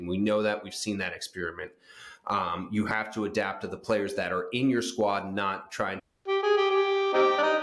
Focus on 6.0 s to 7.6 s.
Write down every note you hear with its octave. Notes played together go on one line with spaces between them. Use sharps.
G4
G#4
G4
G4
C4 D#4 G4
D4
D#4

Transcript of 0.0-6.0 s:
We know that. We've seen that experiment. Um, you have to adapt to the players that are in your squad, not trying